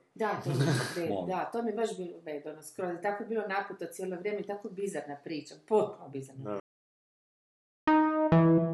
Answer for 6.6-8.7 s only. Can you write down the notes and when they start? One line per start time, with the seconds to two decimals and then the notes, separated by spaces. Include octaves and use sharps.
7.87 D#4
8.32 E3